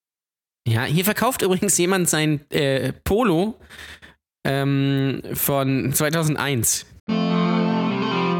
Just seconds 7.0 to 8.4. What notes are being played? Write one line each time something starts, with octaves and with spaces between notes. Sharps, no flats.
F2 A3
F3
F2
C3
C3 G3
A3
F3 G3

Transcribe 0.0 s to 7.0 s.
Ja, hier verkauft übrigens jemand sein äh, Polo ähm, von 2001.